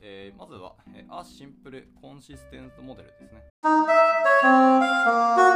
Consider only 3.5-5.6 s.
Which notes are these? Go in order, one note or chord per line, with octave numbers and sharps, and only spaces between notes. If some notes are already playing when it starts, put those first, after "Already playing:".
D#4
E5
C#5
C4
F5
A#3
F#4